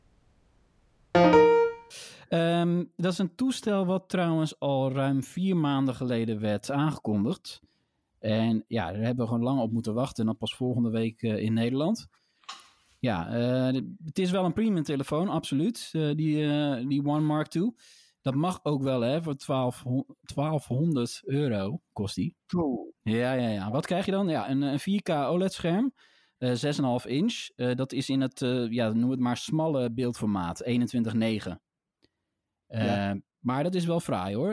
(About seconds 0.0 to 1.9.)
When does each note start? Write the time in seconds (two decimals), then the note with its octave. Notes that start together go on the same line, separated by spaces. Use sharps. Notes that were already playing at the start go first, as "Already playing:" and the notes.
1.15 F3
1.24 D#4
1.33 A#4